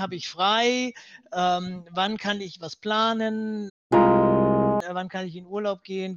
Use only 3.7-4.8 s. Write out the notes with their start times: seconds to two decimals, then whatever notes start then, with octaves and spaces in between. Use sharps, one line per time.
3.92 C2 G#3 F4 A#5